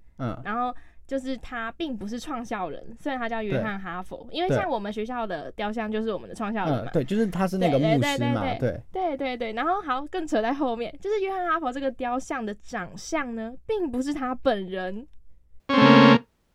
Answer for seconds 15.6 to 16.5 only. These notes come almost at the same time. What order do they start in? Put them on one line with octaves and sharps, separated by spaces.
C#4 C4 A3 C#3 A#3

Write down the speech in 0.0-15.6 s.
嗯，然后就是他并不是创校人，虽然他叫约翰哈佛，因为像我们学校的雕像就是我们的创校人嘛，，嗯对，就是他是那个对牧师嘛，对对对对，然后好，更扯在后面，就是约翰哈佛这个雕像的长相呢，并不是他本人，